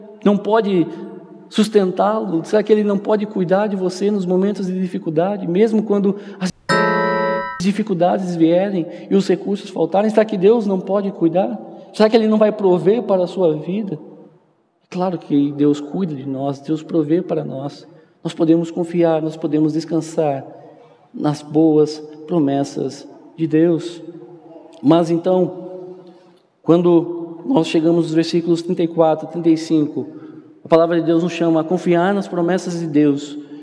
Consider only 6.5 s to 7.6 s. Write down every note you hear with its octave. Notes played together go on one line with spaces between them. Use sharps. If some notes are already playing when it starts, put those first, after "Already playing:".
F3 G#3 A3 C#5 B5 E6 G6 A#6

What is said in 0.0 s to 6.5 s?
não pode sustentá-lo? Será que Ele não pode cuidar de você nos momentos de dificuldade, mesmo quando as